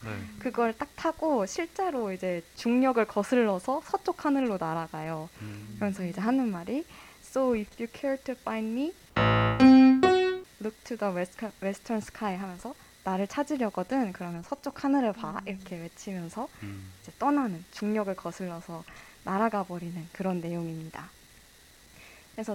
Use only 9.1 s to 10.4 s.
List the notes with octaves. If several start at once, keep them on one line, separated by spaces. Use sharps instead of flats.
A1
C4
F#4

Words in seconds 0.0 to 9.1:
네. 그걸 딱 타고 실제로 이제 중력을 거슬러서 서쪽 하늘로 날아가요. 음, 그러면서 이제 하는 말이 So if you care to find me,